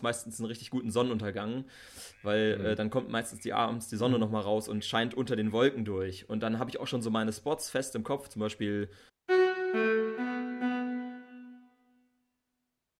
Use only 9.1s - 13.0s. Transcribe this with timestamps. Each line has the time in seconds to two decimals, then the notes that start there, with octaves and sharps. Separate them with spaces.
9.29 F#4
9.74 A3
10.17 B3
10.61 B3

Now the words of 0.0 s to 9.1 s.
meistens einen richtig guten Sonnenuntergang, weil mhm. äh, dann kommt meistens die abends die Sonne mhm. nochmal raus und scheint unter den Wolken durch. Und dann habe ich auch schon so meine Spots fest im Kopf, zum Beispiel